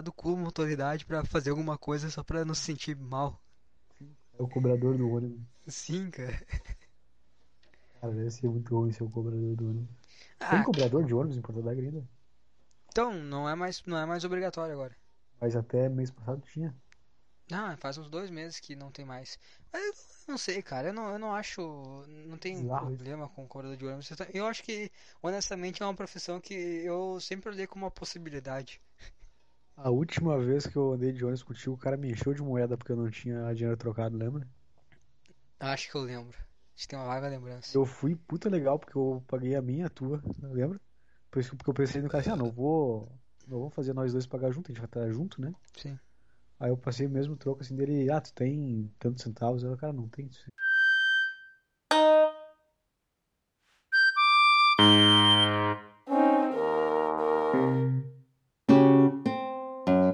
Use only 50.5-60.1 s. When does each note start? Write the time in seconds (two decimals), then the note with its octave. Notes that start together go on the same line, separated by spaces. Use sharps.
50.61 G6
51.91 D#4
53.93 G6
54.16 D6
54.79 G#2 G7
56.09 C4 C#4 D#4
56.53 D#2 A#4
57.20 A#4
57.54 C3
58.69 C#3 C#4 F#4 G4
59.26 C4
59.87 F#2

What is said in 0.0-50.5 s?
do cu uma autoridade pra fazer alguma coisa só pra não se sentir mal. É o cobrador do ônibus. Sim, cara. Cara, deve ser muito ruim ser o cobrador do ônibus. Tem Ah, cobrador de ônibus em Porto Alegre ainda? Então, não é mais, não é mais obrigatório agora. Mas até mês passado tinha. Não, faz uns dois meses que não tem mais. Mas eu não sei, cara. Eu não, eu não acho. Não tem isso. problema com cobrador de ônibus. Eu acho que, honestamente, é uma profissão que eu sempre olhei como uma possibilidade. A última vez que eu andei de ônibus contigo, o cara me encheu de moeda porque eu não tinha dinheiro trocado, lembra? Acho que eu lembro. A gente tem uma vaga lembrança. Eu fui puta legal porque eu paguei a minha, a tua, lembra? Por isso que- porque eu pensei no cara assim, ah, não vou. Não vamos fazer nós dois pagar junto, a gente vai estar junto, né? Sim. Aí eu passei o mesmo troco assim dele, ah, tu tem tantos centavos? Eu, cara, não tem